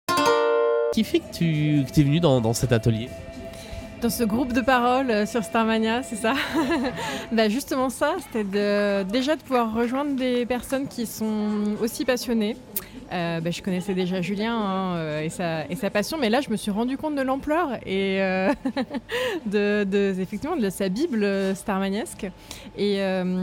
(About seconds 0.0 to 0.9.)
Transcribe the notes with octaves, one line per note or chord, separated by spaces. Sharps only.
F4
D4
A#4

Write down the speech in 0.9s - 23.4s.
qui fait que tu es venu dans, dans cet atelier? Dans ce groupe de parole euh, sur Starmania, c'est ça? Bah Justement ça, c'était de, déjà de pouvoir rejoindre des personnes qui sont aussi passionnées. Euh, bah, je connaissais déjà Julien hein, euh, et, sa, passion, mais là je me suis rendu compte de l'ampleur et euh, de, effectivement de sa bible starmaniesque. Et,